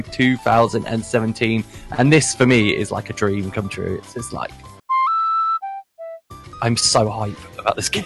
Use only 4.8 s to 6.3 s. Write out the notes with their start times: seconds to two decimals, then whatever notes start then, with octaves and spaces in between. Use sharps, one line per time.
4.89 C6
5.07 E6
5.62 G5
5.98 E5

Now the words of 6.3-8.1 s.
I'm so hyped about this game.